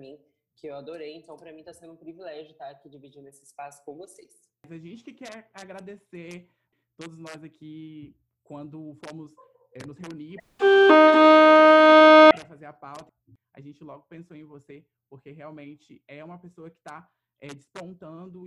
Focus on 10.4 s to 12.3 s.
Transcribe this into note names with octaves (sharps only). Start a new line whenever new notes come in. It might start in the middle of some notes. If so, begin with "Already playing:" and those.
G4
D#4
D#4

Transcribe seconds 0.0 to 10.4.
mim, que eu adorei. Então, para mim está sendo um privilégio estar aqui dividindo esse espaço com vocês. A gente que quer agradecer todos nós aqui quando fomos é, nos reunir